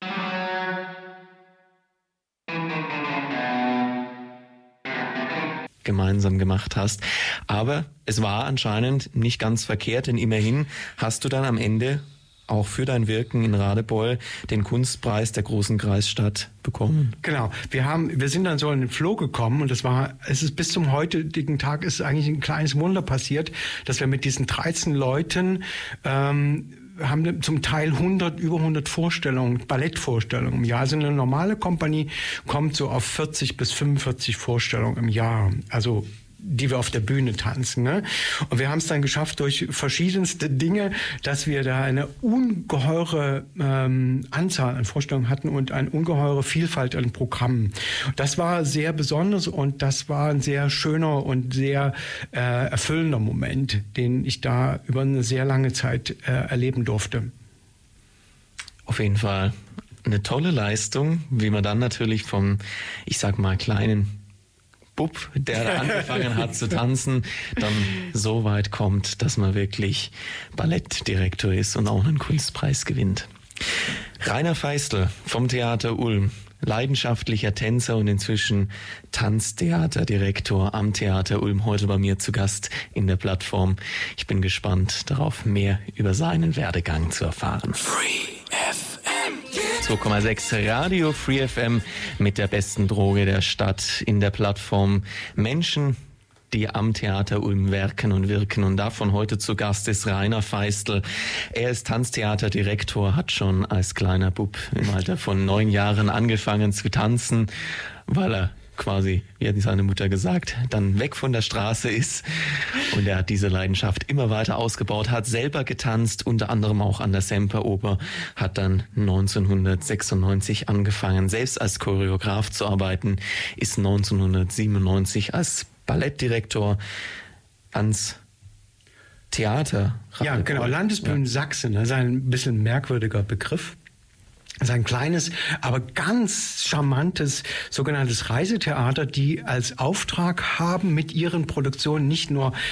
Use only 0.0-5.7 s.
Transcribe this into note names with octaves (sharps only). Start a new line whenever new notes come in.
F#3
G3
F#3
E3
D#3
D3
D3
C#3
B2
C3
B2
C3
E3
D#3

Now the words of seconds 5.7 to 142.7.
gemeinsam gemacht hast. Aber es war anscheinend nicht ganz verkehrt, denn immerhin hast du dann am Ende auch für dein Wirken in Radebeul den Kunstpreis der großen Kreisstadt bekommen. Genau. Wir haben, wir sind dann so in den Flow gekommen und es war, es ist bis zum heutigen Tag ist eigentlich ein kleines Wunder passiert, dass wir mit diesen 13 Leuten ähm, haben zum Teil 100, über 100 Vorstellungen, Ballettvorstellungen im Jahr. Also eine normale Kompanie kommt so auf 40 bis 45 Vorstellungen im Jahr. Also die wir auf der Bühne tanzen. Ne? Und wir haben es dann geschafft durch verschiedenste Dinge, dass wir da eine ungeheure ähm, Anzahl an Vorstellungen hatten und eine ungeheure Vielfalt an Programmen. Das war sehr besonders und das war ein sehr schöner und sehr äh, erfüllender Moment, den ich da über eine sehr lange Zeit äh, erleben durfte. Auf jeden Fall eine tolle Leistung, wie man dann natürlich vom, ich sag mal, kleinen Bub, der angefangen hat zu tanzen, dann so weit kommt, dass man wirklich Ballettdirektor ist und auch einen Kunstpreis gewinnt. Rainer Feistel vom Theater Ulm, leidenschaftlicher Tänzer und inzwischen Tanztheaterdirektor am Theater Ulm, heute bei mir zu Gast in der Plattform. Ich bin gespannt darauf, mehr über seinen Werdegang zu erfahren. Free F 2,6 Radio Free FM mit der besten Droge der Stadt in der Plattform Menschen, die am Theater Ulm werken und wirken. Und davon heute zu Gast ist Rainer Feistel. Er ist Tanztheaterdirektor, hat schon als kleiner Bub im Alter von neun Jahren angefangen zu tanzen, weil er quasi, wie hat seine Mutter gesagt, dann weg von der Straße ist. Und er hat diese Leidenschaft immer weiter ausgebaut, hat selber getanzt, unter anderem auch an der Semperoper, hat dann 1996 angefangen, selbst als Choreograf zu arbeiten, ist 1997 als Ballettdirektor ans Theater. Ja, genau, Landesbühnen ja. Sachsen, das ist ein bisschen merkwürdiger Begriff ist ein kleines, aber ganz charmantes sogenanntes Reisetheater, die als Auftrag haben, mit ihren Produktionen nicht nur